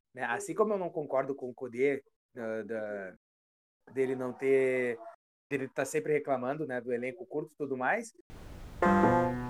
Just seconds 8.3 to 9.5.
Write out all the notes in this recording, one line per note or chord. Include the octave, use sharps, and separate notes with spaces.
G2 F3 C5
B2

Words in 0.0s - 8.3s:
Né? Assim como eu não concordo com o Cudê, da, da, dele não ter ele tá sempre reclamando, né, do elenco curto e tudo mais.